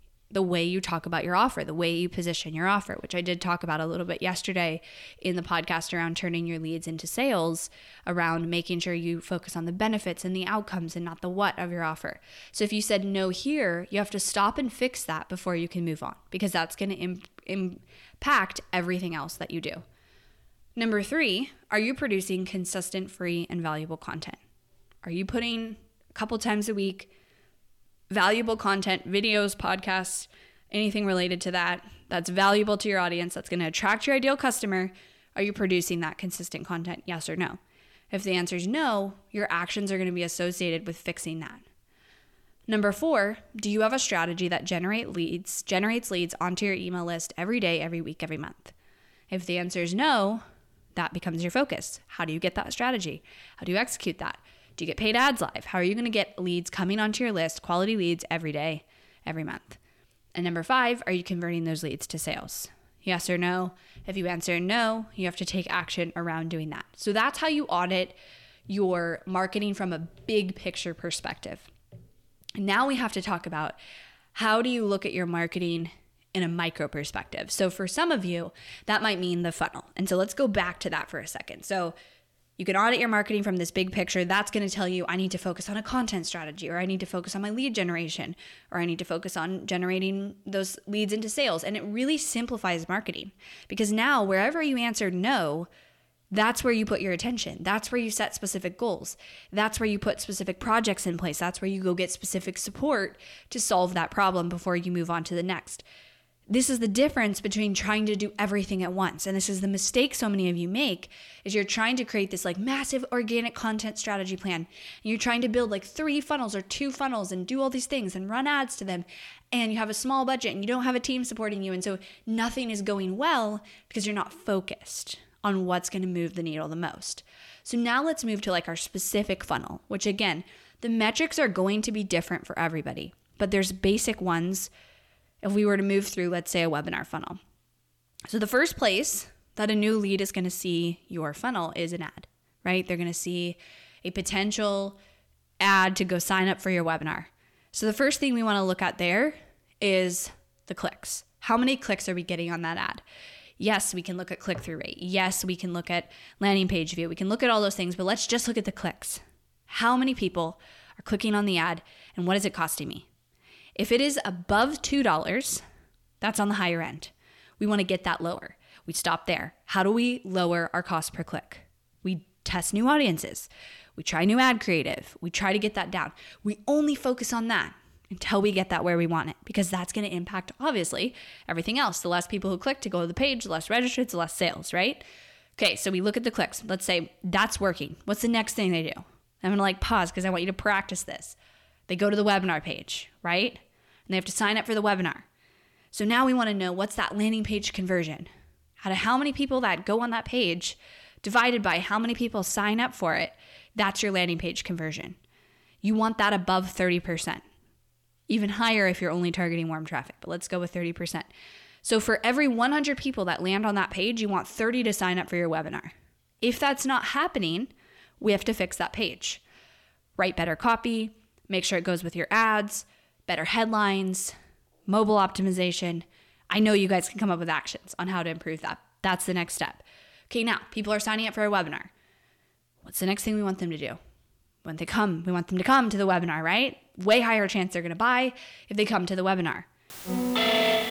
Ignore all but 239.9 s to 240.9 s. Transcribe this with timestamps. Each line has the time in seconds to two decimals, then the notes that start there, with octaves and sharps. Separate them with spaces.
240.06 F#3 B3
240.37 A#3 A4 E5 F5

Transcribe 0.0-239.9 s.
the way you talk about your offer, the way you position your offer, which I did talk about a little bit yesterday in the podcast around turning your leads into sales, around making sure you focus on the benefits and the outcomes and not the what of your offer. So if you said no here, you have to stop and fix that before you can move on because that's going to Im- impact everything else that you do. Number three, are you producing consistent, free, and valuable content? Are you putting a couple times a week? Valuable content, videos, podcasts, anything related to that that's valuable to your audience, that's going to attract your ideal customer, are you producing that consistent content? Yes or no? If the answer is no, your actions are going to be associated with fixing that. Number four, do you have a strategy that generate leads, generates leads onto your email list every day, every week, every month? If the answer is no, that becomes your focus. How do you get that strategy? How do you execute that? Do you get paid ads live? How are you going to get leads coming onto your list, quality leads every day, every month? And number five, are you converting those leads to sales? Yes or no? If you answer no, you have to take action around doing that. So that's how you audit your marketing from a big picture perspective. Now we have to talk about how do you look at your marketing in a micro perspective. So for some of you, that might mean the funnel. And so let's go back to that for a second. So you can audit your marketing from this big picture. That's going to tell you I need to focus on a content strategy, or I need to focus on my lead generation, or I need to focus on generating those leads into sales. And it really simplifies marketing because now, wherever you answered no, That's where you put your attention. That's where you set specific goals. That's where you put specific projects in place. That's where you go get specific support to solve that problem before you move on to the next. This is the difference between trying to do everything at once. And this is the mistake so many of you make is you're trying to create this like massive organic content strategy plan. And you're trying to build like three funnels or two funnels and do all these things and run ads to them. And you have a small budget and you don't have a team supporting you. And so nothing is going well because you're not focused on what's going to move the needle the most. So now let's move to like our specific funnel, which again, the metrics are going to be different for everybody, but there's basic ones if we were to move through, let's say, a webinar funnel. So the first place that a new lead is going to see your funnel is an ad, right? They're going to see a potential ad to go sign up for your webinar. So the first thing we want to look at there is the clicks. How many clicks are we getting on that ad? Yes, we can look at click through rate. Yes, we can look at landing page view. We can look at all those things, but let's just look at the clicks. How many people are clicking on the ad and what is it costing me? If it is above $2, that's on the higher end. We want to get that lower. We stop there. How do we lower our cost per click? We test new audiences. We try new ad creative. We try to get that down. We only focus on that until we get that where we want it because that's going to impact obviously everything else. The less people who click to go to the page, the less registered, the less sales, right? Okay, so we look at the clicks. Let's say that's working. What's the next thing they do? I'm going to like pause because I want you to practice this. They go to the webinar page, right? And they have to sign up for the webinar. So now we want to know what's that landing page conversion? Out of how many people that go on that page divided by how many people sign up for it, that's your landing page conversion. You want that above 30%. Even higher if you're only targeting warm traffic, but let's go with 30%. So for every 100 people that land on that page, you want 30 to sign up for your webinar. If that's not happening, we have to fix that page. Write better copy, make sure it goes with your ads, better headlines, mobile optimization. I know you guys can come up with actions on how to improve that. That's the next step. Okay, now people are signing up for a webinar. What's the next thing we want them to do? When they come, we want them to come to the webinar, right? Way higher chance they're going to buy if they come to the webinar.